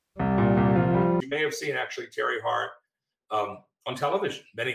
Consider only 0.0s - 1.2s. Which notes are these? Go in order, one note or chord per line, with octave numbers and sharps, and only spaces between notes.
C2 G3
A#2
C2
F3 F4
G3